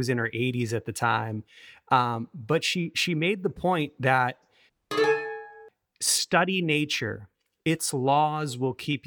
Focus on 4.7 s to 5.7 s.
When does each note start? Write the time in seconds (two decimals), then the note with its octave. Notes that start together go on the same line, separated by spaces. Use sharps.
4.91 G#4
4.97 A4
5.04 G#5